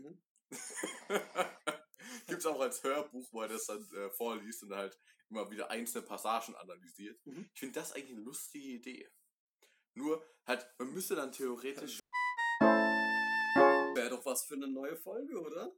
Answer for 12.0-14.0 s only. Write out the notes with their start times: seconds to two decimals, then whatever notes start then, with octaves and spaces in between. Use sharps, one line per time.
12.14 B5
12.38 A#5
12.61 A3 C#4 E4 A4 C5 A5
13.56 C#4 F4 G#4 C#5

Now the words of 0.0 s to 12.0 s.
Mhm. Gibt's auch als Hörbuch, wo er das dann äh, vorliest und halt immer wieder einzelne Passagen analysiert. Mhm. Ich finde das eigentlich eine lustige Idee. Nur, halt, man müsste dann theoretisch.